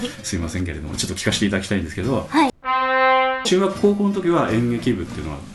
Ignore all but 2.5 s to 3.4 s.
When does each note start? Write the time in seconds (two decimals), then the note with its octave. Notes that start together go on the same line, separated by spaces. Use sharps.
2.65 C4